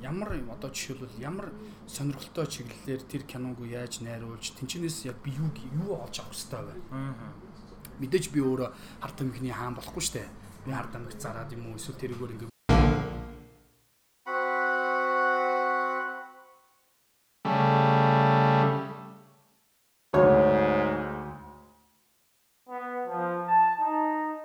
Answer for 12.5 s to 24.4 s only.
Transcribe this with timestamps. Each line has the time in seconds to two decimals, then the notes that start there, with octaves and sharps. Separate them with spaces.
12.69 A#1 D3 A#3
14.26 C4 F#4 F#5 B5
17.45 C#3 G3 A3
20.14 D2 G#2 C#5
22.69 B3
23.07 F3
23.48 A5
23.80 D#4